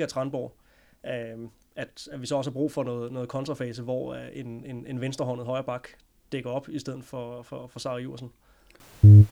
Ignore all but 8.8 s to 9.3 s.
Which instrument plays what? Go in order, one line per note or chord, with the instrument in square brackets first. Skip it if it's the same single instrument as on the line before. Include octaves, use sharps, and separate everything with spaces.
[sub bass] G#2